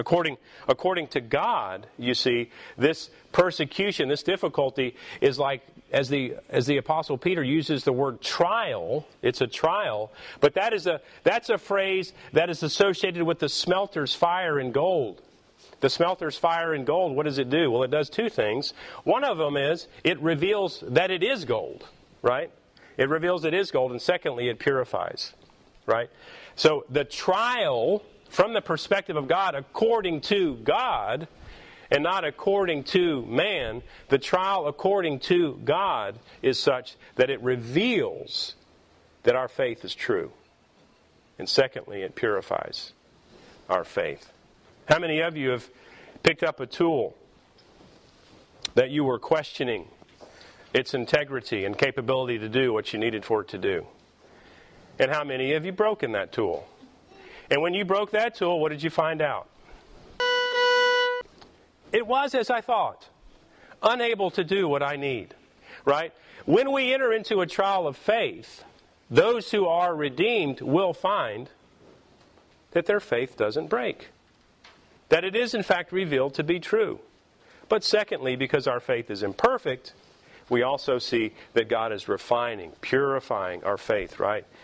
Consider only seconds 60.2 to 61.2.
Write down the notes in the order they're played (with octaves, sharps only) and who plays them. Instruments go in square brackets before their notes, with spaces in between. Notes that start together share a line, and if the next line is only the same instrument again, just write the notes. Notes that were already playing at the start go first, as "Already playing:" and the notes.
Already playing: [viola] B4
B4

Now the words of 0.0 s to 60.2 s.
According, according to God, you see, this persecution, this difficulty is like, as the, as the apostle Peter uses the word trial, it's a trial, but that is a, that's a phrase that is associated with the smelter's fire and gold. The smelter's fire and gold, what does it do? Well, it does two things. One of them is it reveals that it is gold, right? It reveals it is gold, and secondly, it purifies, right? So the trial from the perspective of God, according to God, and not according to man, the trial according to God is such that it reveals that our faith is true. And secondly, it purifies our faith. How many of you have picked up a tool that you were questioning its integrity and capability to do what you needed for it to do? And how many have you broken that tool? And when you broke that tool, what did you find out?